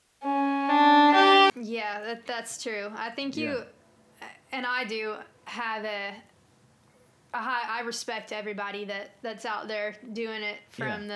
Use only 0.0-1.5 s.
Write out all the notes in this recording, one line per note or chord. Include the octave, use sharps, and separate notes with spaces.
C#4
D4
G4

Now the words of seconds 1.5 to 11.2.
yeah, that, that's true. I think you and I do have a a high, I respect everybody that that's out there doing it from Yeah.